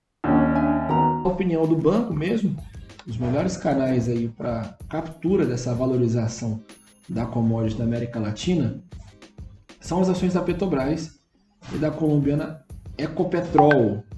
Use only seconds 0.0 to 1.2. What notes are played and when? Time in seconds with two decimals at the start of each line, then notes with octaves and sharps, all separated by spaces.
0.24 D#2 C#4 D4
0.55 E5 G#5
0.89 D#3 B3 F#4 A#5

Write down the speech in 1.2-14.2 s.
opinião do banco mesmo, os melhores canais aí para captura dessa valorização da commodity da América Latina são as ações da Petrobras e da colombiana Ecopetrol.